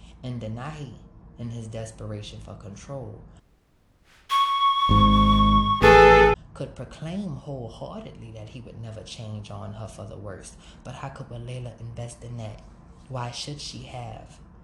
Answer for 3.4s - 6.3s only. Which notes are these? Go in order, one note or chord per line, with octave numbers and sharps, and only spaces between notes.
C#6
G#1 G#2
A1 G#4 A4 B4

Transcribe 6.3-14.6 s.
could proclaim wholeheartedly that he would never change on her for the worse. But how could Walela invest in that? Why should she have?